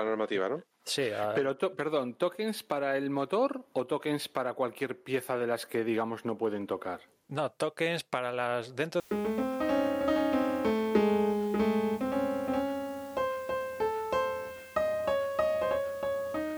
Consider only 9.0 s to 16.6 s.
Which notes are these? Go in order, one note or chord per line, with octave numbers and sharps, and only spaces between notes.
G#3
A3
C4
D#4
C#4
C#4
D#4
C#4
C4
A3
G#3
G#3
A3
C4
C#4
C4
C#4
C5
C5
A4
C5
D#5
C#5
D#5
C5
C#5
C#5
D#4